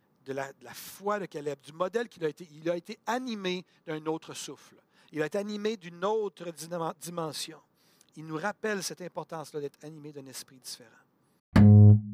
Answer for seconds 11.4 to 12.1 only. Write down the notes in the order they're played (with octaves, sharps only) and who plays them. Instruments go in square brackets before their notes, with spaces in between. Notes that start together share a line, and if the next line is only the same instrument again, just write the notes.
[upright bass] G#2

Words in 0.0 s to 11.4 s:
de la, de la, foi de Caleb, du modèle qu'il a été. Il a été animé d'un autre souffle. Il a été animé d'une autre dimension. Il nous rappelle cette importance-là d'être animé d'un esprit différent.